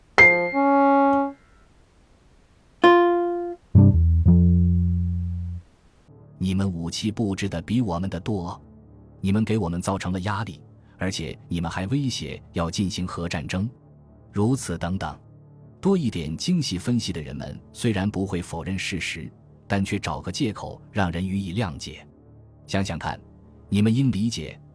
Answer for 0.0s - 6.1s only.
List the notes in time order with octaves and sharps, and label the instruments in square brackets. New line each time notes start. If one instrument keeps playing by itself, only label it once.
[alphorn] F3 [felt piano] C7
[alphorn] C#4
[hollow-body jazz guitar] F4
[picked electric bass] G2 C3 G3 D4
E2
F2 F3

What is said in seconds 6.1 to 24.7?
你们武器布置的比我们的多，你们给我们造成了压力，而且你们还威胁要进行核战争，如此等等。多一点精细分析的人们虽然不会否认事实，但却找个借口让人予以谅解。想想看，你们应理解，